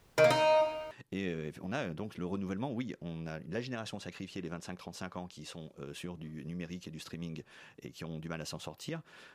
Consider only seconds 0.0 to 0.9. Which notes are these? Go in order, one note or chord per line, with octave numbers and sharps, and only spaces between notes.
D#3
A#3
D#4